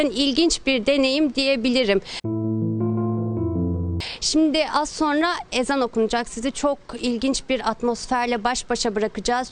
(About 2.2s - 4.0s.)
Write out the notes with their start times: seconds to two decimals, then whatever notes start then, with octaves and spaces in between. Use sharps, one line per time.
2.24 A2 E4
2.44 A2
2.62 E3
2.80 A2 F4
2.97 A2 F4
3.18 E3
3.37 F2 E4
3.55 F2
3.73 E3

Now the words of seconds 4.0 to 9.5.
Şimdi az sonra ezan okunacak. Sizi çok ilginç bir atmosferle baş başa bırakacağız.